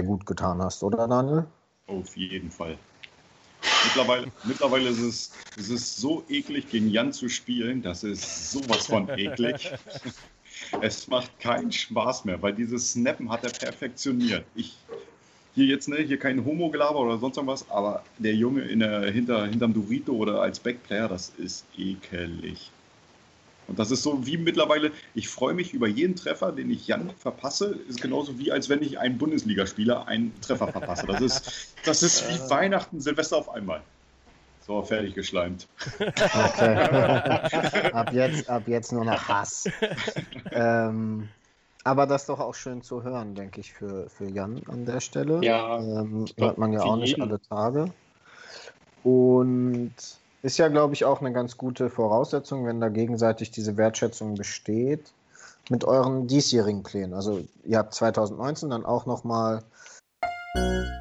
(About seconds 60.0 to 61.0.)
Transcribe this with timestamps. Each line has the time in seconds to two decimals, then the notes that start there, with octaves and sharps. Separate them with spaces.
60.23 F5 C7
60.55 B1 F#3 F#6 G#6